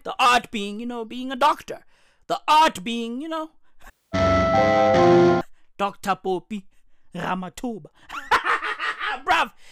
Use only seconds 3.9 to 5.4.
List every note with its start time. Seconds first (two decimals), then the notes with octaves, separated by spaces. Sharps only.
4.14 C#2 F#2 E5
4.53 G#2 C5 G5
4.94 F2 B2 F4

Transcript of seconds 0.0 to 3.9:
The art being, you know, being a doctor, the art being, you know,